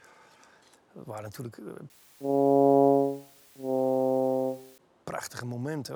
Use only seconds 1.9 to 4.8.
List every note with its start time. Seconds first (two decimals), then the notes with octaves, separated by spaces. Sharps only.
2.23 C#3
3.58 C3